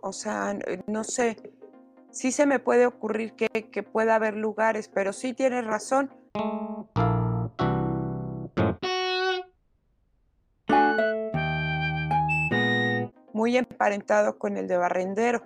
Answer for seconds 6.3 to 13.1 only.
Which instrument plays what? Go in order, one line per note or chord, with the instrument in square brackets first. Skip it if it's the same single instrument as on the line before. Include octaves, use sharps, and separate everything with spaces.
[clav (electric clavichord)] G#3 A3
A#1 A#3 E4 A4 F5
C2 E3 D4 F#4 E5
F#2 A2 F3 F#3 G#3
[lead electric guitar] F#4
[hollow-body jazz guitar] A3 [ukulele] D4 F#4 G#5 [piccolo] F#6
[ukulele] E5
[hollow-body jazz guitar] D#2 [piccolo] G5
[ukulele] G#5
[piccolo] E7
[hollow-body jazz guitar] A#2 G#3 B3 [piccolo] A#6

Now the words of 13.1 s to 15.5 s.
muy emparentado con el de barrendero.